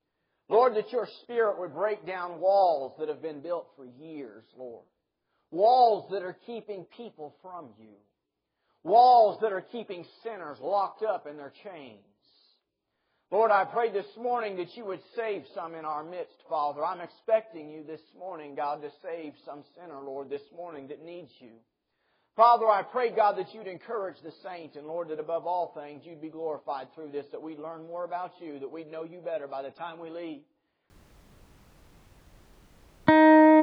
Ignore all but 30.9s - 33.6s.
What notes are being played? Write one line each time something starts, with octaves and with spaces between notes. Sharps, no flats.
D#4